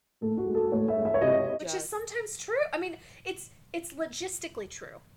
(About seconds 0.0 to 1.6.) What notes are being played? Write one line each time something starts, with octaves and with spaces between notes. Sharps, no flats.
A2 A4
F#4
G#3
A4
A2 C#5
E5
G#3
E5
C#5
C3 D#5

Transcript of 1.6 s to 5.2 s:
Which is sometimes true. I mean, it's it's logistically true.